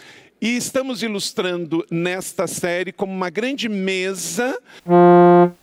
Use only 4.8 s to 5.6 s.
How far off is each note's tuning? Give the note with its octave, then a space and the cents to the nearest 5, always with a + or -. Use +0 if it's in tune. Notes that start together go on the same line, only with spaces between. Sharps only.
F3 +10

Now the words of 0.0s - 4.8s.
E estamos ilustrando nesta série como uma grande mesa,